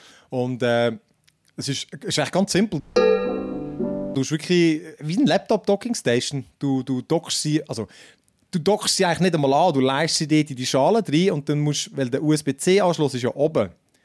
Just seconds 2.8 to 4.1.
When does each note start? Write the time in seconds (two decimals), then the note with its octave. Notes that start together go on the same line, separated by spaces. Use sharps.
2.96 G3 A4 B4
3.24 C4 D#4 F#4
3.51 D3
3.79 G3 B3 D4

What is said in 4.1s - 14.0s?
Du hast wirklich wie ein Laptop Docking Station. Du, du dockst sie, also du dockst sie eigentlich nicht einmal an, du leist sie dort in die Schale rein und dann musst, weil der USB-C-Anschluss ist ja oben,